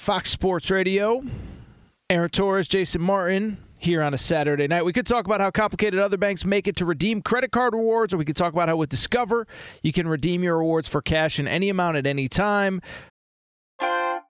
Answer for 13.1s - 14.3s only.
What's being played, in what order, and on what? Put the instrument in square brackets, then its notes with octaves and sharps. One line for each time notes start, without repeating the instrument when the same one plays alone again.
[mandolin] D4 F4 G5 [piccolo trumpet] C5